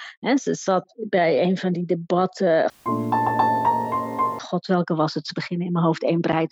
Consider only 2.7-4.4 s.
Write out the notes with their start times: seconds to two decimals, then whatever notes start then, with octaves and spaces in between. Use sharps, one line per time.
2.86 A#2 A3 D4 C6
3.12 A5
3.26 A5
3.39 A5
3.65 A#5
3.92 C6
4.19 C6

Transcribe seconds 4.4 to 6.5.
God, welke was het? Ze beginnen in mijn hoofd één breid.